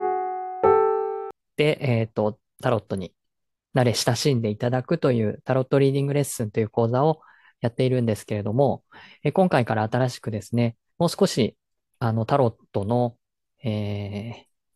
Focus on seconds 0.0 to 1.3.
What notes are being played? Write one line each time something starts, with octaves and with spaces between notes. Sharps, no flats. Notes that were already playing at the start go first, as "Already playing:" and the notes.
Already playing: F#4 G#4
G4 A4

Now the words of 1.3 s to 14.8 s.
て、えっと、タロットに慣れ親しんでいただくというタロットリーディングレッスンという講座をやっているんですけれども、え今回から新しくですね、もう少し、あの、タロットの、え